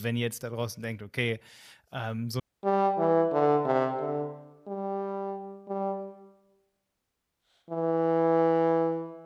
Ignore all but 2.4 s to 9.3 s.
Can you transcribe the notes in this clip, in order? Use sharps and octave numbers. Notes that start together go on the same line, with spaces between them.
G3
E3
D3
C3
D3
G3
G3
E3